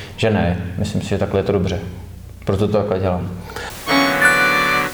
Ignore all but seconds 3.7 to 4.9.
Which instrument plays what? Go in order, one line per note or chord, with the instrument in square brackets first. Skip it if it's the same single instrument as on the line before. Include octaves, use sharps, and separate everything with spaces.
[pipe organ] D3 F#3 B3 [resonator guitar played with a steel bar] E3 A#3 C#4 [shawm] C#6
[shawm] D5 [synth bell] F#6 A6